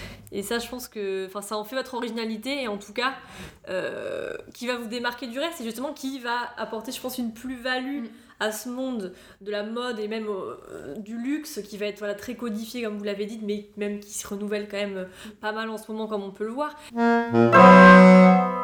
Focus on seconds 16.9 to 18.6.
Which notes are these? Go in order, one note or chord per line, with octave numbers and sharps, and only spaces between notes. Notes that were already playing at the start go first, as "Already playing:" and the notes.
A#3
A#2
F#3 B3 C5 E5